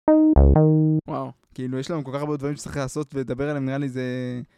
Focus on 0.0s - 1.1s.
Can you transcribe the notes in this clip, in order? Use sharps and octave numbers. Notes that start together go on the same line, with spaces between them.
D#4
C#2
D#3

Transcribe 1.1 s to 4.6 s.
וואו. כאילו, יש לנו כל כך הרבה דברים שצריך לעשות ולדבר עליהם, נראה לי זה...